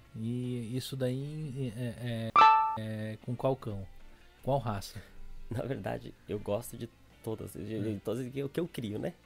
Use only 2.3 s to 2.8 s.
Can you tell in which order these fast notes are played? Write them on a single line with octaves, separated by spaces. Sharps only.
D6 E6 A5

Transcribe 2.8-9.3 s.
é, com qual cão? Qual raça? Na verdade, eu gosto de todas, de, é. todas que eu, que eu crio, né?